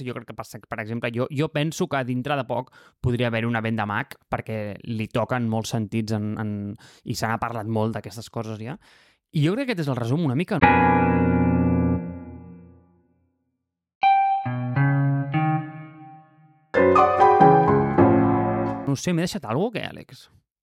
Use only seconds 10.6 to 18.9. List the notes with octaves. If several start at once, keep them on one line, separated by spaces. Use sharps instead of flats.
F2 B2 D4 A#4 B4 G#5
G5
B2
C#3
D#3
F#2 B4 C5 A6
D5 F#5 C6 D6 D#6
F#4 G#4 G5 B5
C#3 E3 G5
C#2 C6
A1 A2 F3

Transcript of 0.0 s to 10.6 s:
Jo crec que, per, per exemple, jo, jo penso que dintre de poc podria haver-hi un event de Mac perquè li toquen molts sentits en, en, i se n'ha parlat molt d'aquestes coses ja. I jo crec que aquest és el resum una mica.